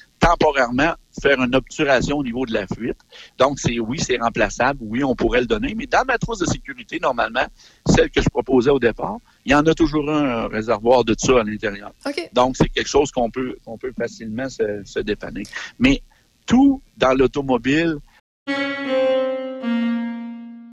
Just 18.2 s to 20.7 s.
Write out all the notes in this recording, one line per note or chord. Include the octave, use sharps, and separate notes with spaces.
C#4
C4
A#3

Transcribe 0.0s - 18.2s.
temporairement faire une obturation au niveau de la fuite. Donc, c'est oui, c'est remplaçable. Oui, on pourrait le donner. Mais dans ma trousse de sécurité, normalement, celle que je proposais au départ, il y en a toujours un, réservoir de ça à l'intérieur. Donc, c'est quelque chose qu'on peut, qu'on peut facilement se, se dépanner. Mais tout dans l'automobile